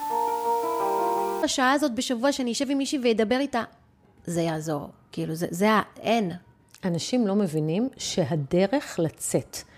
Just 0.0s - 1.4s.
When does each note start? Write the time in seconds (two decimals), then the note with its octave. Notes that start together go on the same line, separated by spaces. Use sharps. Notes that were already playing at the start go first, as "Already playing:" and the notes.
Already playing: D4 A4
0.10 A#3
0.27 A#4
0.45 A#3
0.63 E4
0.80 G3
0.98 F4
1.16 G3